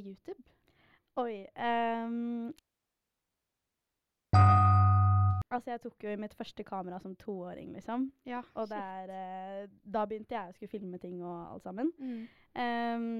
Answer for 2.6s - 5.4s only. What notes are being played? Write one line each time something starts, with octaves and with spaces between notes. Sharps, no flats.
G2 F#5 D#6